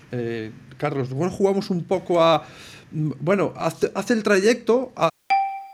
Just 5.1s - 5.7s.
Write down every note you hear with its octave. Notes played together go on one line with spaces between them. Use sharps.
G5